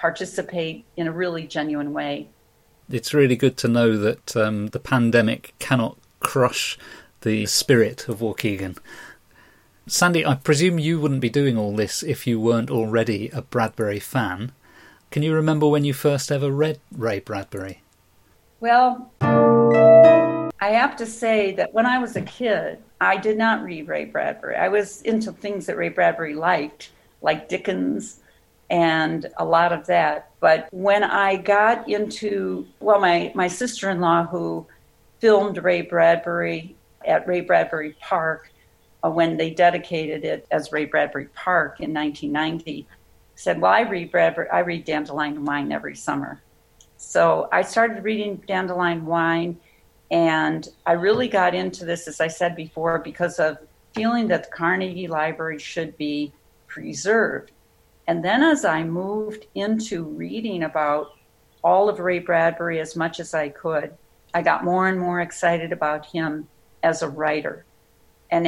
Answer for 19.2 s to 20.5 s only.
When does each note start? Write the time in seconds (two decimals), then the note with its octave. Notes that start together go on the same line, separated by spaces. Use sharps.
19.21 C3 A#3 D4
19.71 E5 B6
20.03 E4 D#5